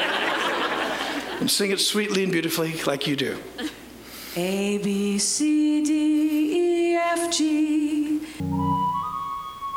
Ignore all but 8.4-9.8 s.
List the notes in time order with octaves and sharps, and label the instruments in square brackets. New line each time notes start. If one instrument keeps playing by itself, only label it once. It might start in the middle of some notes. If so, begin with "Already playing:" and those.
Already playing: [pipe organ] F#2 D#3 F#3 C#4
[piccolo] A#5
B5
C#6
D#6
C#6